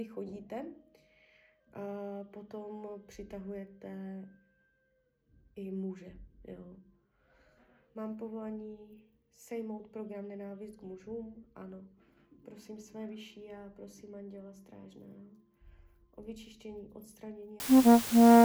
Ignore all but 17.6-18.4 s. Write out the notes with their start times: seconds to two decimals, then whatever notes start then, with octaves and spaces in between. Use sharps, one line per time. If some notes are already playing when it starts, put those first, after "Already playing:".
17.69 C4
17.84 A#3
18.12 A#3